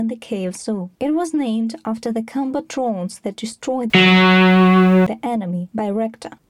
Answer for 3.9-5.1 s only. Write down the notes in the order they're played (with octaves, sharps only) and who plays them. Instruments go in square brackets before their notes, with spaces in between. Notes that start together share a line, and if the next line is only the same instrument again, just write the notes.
[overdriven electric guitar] F#3